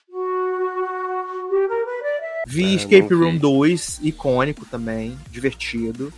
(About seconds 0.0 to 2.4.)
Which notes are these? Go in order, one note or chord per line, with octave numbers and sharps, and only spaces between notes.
F#4
G4
A#4
B4
D5
E5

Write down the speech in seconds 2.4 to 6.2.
Vi Ah, Escape não vi. Room 2, icônico também. Divertido.